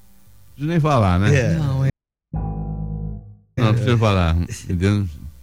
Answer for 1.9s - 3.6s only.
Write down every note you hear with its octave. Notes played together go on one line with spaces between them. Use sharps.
G#1 E3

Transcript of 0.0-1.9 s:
preciso nem falar, né? É. Não, é.